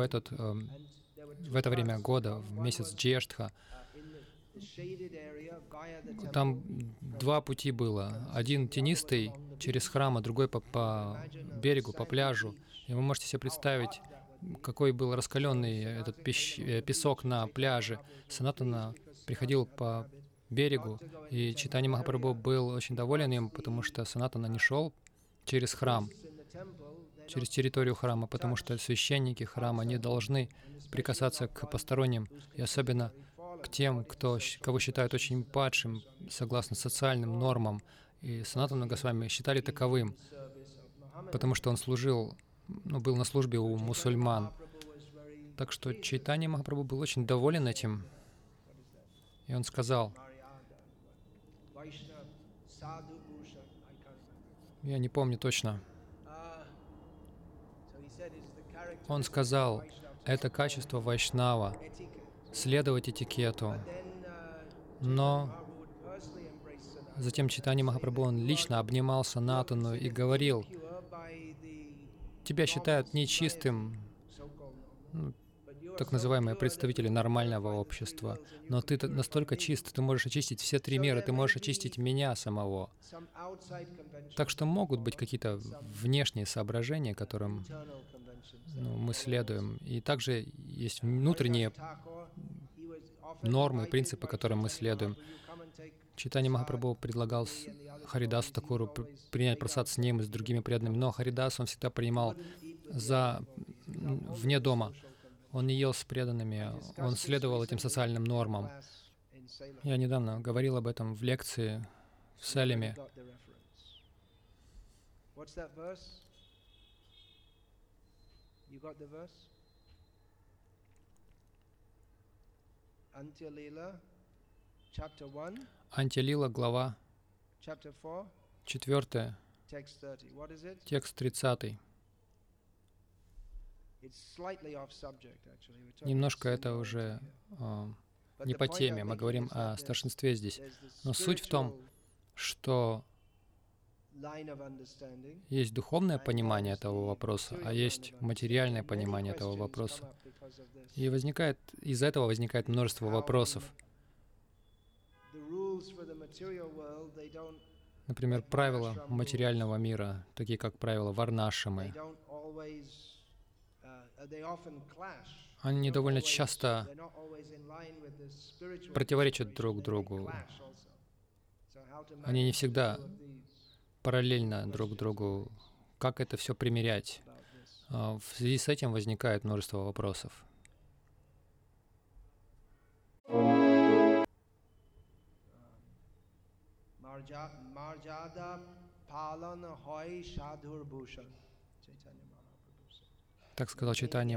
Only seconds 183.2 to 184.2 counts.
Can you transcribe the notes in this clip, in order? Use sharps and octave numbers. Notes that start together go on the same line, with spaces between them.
A#2 A#3 C#4 E4 G#4
A2 A3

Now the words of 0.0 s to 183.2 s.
этот, э, в это время года, в месяц Джештха. Там два пути было. Один тенистый через храм, а другой по, по берегу, по пляжу. И вы можете себе представить, какой был раскаленный этот пещ... Э, песок на пляже. Санатана приходил по берегу, и Читани Махапрабху был очень доволен им, потому что Санатана не шел через храм, через территорию храма, потому что священники храма не должны прикасаться к посторонним, и особенно к тем, кто, кого считают очень падшим, согласно социальным нормам. И Санатана Госвами считали таковым, потому что он служил ну, был на службе у мусульман. Так что Чайтани Махапрабху был очень доволен этим. И он сказал, я не помню точно. Он сказал, это качество Вайшнава, следовать этикету. Но затем Читани Махапрабху, он лично обнимал Санатану и говорил, тебя считают нечистым, так называемые представители нормального общества. Но ты настолько чист, ты можешь очистить все три мира, ты можешь очистить меня самого. Так что могут быть какие-то внешние соображения, которым ну, мы следуем. И также есть внутренние нормы, принципы, которым мы следуем. Читани Махапрабху предлагал Харидасу Такуру принять просад с ним и с другими преданными, но Харидас он всегда принимал за вне дома. Он не ел с преданными, он следовал этим социальным нормам. Я недавно говорил об этом в лекции в Салеме. Антилила, Антилила, глава 4, текст 30. Немножко это уже э, не по теме, мы говорим о старшинстве здесь. Но суть в том, что есть духовное понимание этого вопроса, а есть материальное понимание этого вопроса. И возникает, из-за этого возникает множество вопросов. Например, правила материального мира, такие как правила Варнашамы, они довольно часто противоречат друг другу. Они не всегда параллельно друг другу. Как это все примерять? А, в связи с этим возникает множество вопросов.